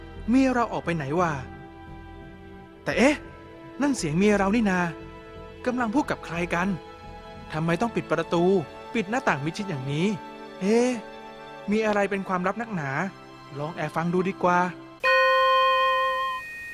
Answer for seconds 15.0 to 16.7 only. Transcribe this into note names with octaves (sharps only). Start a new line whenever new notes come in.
C5 C6 F#6 A#6 D#7